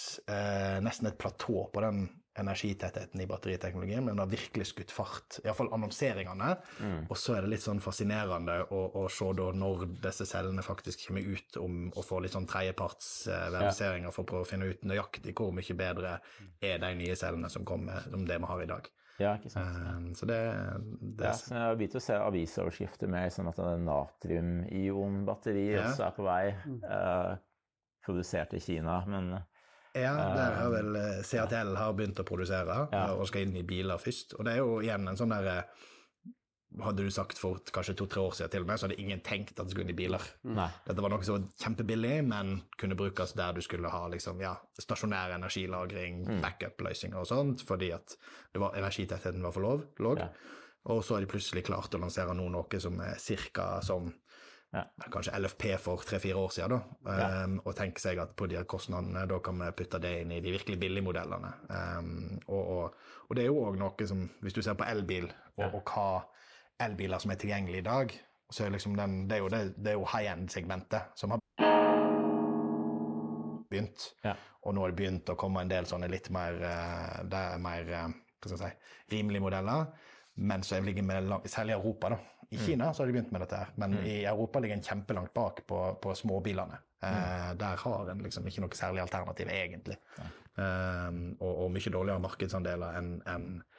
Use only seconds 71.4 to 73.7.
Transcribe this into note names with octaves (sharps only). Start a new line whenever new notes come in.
D#2 A2 D#4 G#4 D#5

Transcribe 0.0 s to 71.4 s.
uh, nesten et platå på den energitettheten i batteriteknologien, men det har virkelig skutt fart. Iallfall annonseringene. Og så er det litt sånn fascinerende å, å se da når disse cellene faktisk kommer ut om å få litt sånn tredjepartsverifiseringer for å prøve å finne ut nøyaktig hvor mye bedre er de nye cellene som kommer, som det vi har i dag. Ja, ikke sant. Um, så det, det Ja, så jeg har begynt å se avisoverskrifter med sånn at natrium-ion-batteri Ja. også er på vei. eh, produsert i Kina, men Ja, der har vel eh, CATL har begynt å produsere Ja. og skal inn i biler først. Og det er jo igjen en sånn derre Hadde du sagt for kanskje to-tre år siden til og med, så hadde ingen tenkt at det skulle inn i biler. nei. Dette var noe som var kjempebillig, men kunne brukes der du skulle ha liksom, ja, stasjonær energilagring, Mm. backup-løsninger og sånt, fordi at det var, energitettheten var for lov, låg. Ja. Og så har de plutselig klart å lansere nå noe som er ca. som Ja. kanskje LFP for tre-fire år siden, da. Um, og tenke seg at på de kostnadene, da kan vi putte det inn i de virkelig billige modellene. Um, og, og, og det er jo òg noe som, hvis du ser på elbil, og, og hva elbiler som er tilgjengelige i dag, så er liksom den, det er jo, det, det er jo high end-segmentet som har